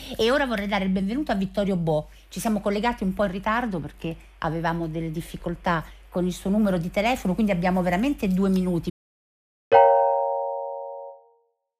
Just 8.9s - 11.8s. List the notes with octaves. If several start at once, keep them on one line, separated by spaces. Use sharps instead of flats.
A#4 C#5 F5 G5 A#5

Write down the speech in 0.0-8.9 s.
E ora vorrei dare il benvenuto a Vittorio Bo. Ci siamo collegati un po' in ritardo perché avevamo delle difficoltà con il suo numero di telefono, quindi abbiamo veramente due minuti.